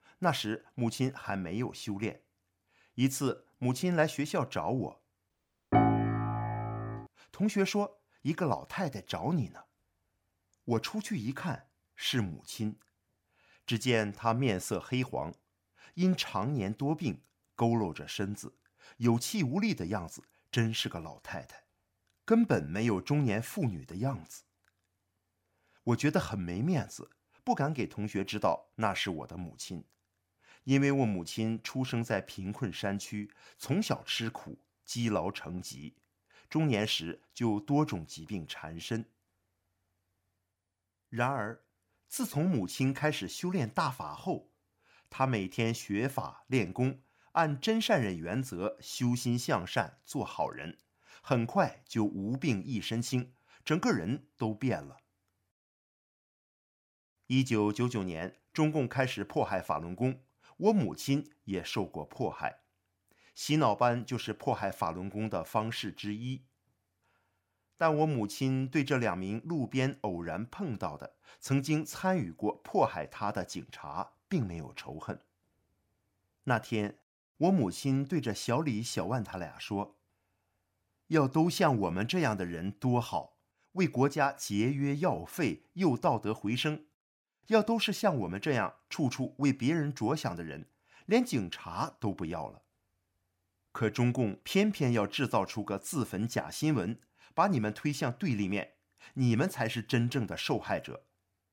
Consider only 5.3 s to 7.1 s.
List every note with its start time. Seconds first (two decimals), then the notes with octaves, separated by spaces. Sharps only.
5.72 A1 F#5